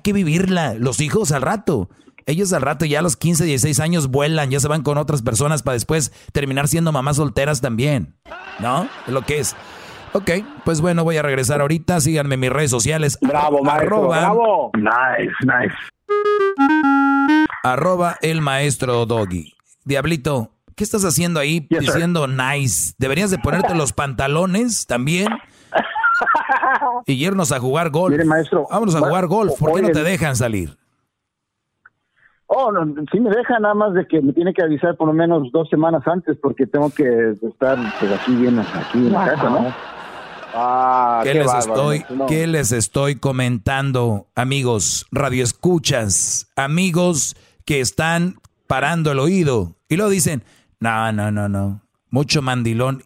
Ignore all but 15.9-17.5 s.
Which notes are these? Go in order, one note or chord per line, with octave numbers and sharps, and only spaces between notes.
G#4
G#4
G4
C#4
D#4
C#4
D#4